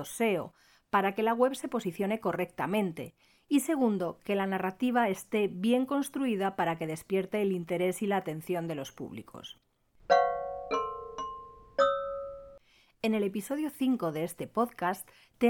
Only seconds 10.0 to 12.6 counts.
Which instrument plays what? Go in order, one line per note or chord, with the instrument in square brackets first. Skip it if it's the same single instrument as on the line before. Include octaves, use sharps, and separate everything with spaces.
[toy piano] B4 C#5 F5 F#5 C#6
A4 A#4 C6
C6
C#5 D#6 E6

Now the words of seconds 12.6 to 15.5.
En el episodio 5 de este podcast te